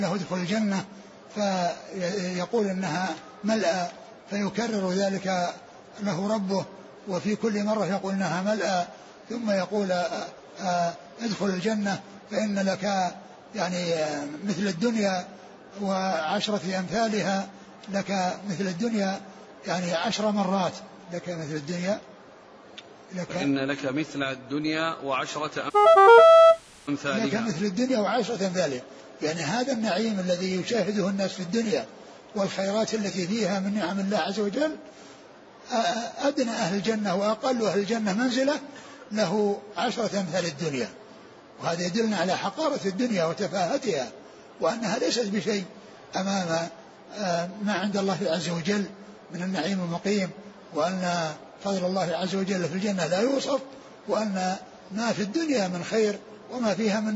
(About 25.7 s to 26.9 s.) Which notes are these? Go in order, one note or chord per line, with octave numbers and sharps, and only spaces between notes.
G#4
E5
G4
A#4
E5